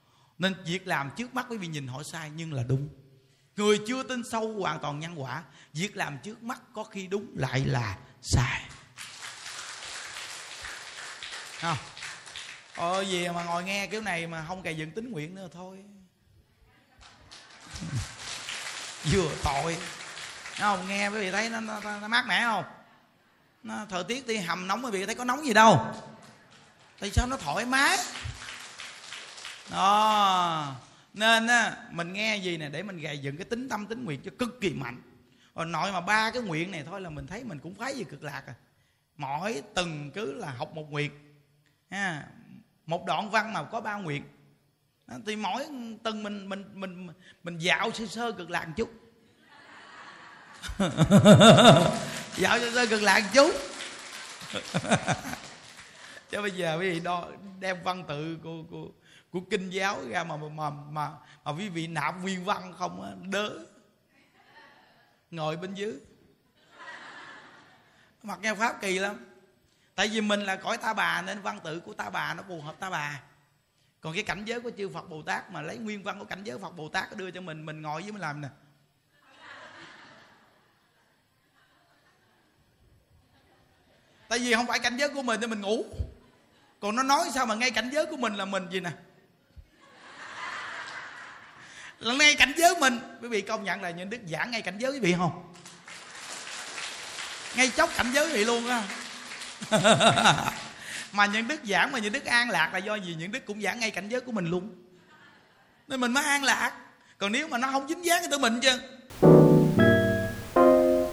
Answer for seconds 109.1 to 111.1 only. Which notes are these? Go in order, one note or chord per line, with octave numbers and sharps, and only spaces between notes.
D#3 E3 F#3 A3 B3 D4
G2 A#2 E5 G#6
C4 F4 C5 D#5